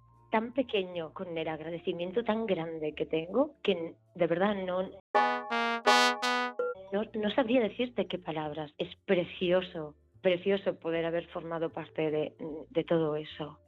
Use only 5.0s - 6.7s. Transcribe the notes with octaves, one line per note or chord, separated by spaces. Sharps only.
B3 G#4 D#5 G#5 C#6
A#3
B3 G#4 D#5 G#5 C#6
B3
B4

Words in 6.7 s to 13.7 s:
no, no sabría decirte qué palabras. Es precioso precioso poder haber formado parte de, todo eso.